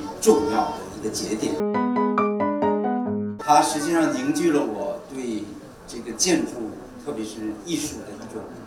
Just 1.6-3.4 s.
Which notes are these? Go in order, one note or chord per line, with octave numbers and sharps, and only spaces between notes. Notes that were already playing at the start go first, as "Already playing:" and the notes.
Already playing: G#3
B3 B5
G#3 B5
G#3 D6
D4 B5
G#3 A#5
B3 F#5
G#2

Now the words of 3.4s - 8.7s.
它实际上凝聚了我对这个建筑，特别是艺术的一种